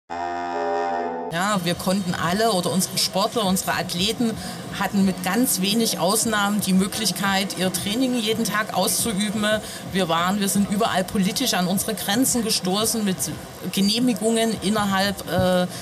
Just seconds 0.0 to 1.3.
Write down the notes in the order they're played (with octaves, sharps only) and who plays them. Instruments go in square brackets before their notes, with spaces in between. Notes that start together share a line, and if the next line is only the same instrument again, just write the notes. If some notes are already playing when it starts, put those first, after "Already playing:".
[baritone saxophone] F2
[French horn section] G#4 D5
B3 A4